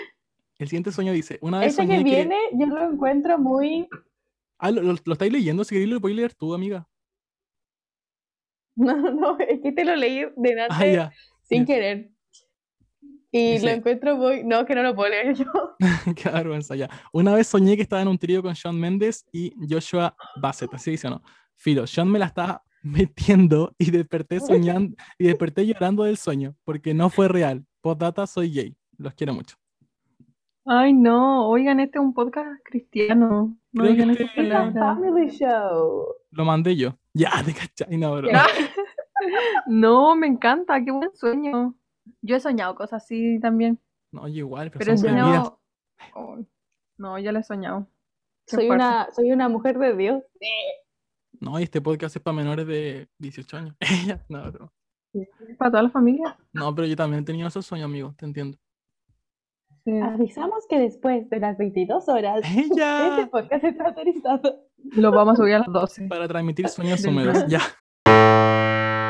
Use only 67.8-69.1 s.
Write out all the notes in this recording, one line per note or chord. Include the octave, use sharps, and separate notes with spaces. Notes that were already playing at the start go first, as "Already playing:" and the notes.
A2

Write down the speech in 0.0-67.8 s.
El siguiente sueño dice: Una vez Ese que. viene, yo lo encuentro muy... Ah, ¿lo, lo, lo estáis leyendo? Si queréis, lo podéis leer tú, amiga. No, no, es que te lo leí delante Ah, ya. sin querer. Y Dice- lo encuentro muy... No, que no lo puedo leer yo. Qué vergüenza, ya. Una vez soñé que estaba en un trío con Shawn Mendes y Joshua Bassett, así dice o no. Filo, Shawn me la estaba metiendo y desperté soñando y desperté llorando del sueño porque no fue real. Postdata, soy gay. Los quiero mucho. Ay, no. Oigan, este es un podcast cristiano. No Creo que digan este- family show. Lo mandé yo. Ya, te cachai, no, bro. Ya. No, me encanta. Qué buen sueño. Yo he soñado cosas así también. No, igual, pero, Pero he son soñado. No, ya lo he soñado. Qué Soy fuerte. una, soy una mujer de Dios. No, y este podcast es para menores de 18 años. no, bro. Para toda la familia. No, pero yo también he tenido esos sueños, amigo, te entiendo. Sí. Avisamos que después de las 22 horas, ¡Ella! este podcast está autorizado. Lo vamos a subir a las 12. Para transmitir sueños Del húmedos. Ya,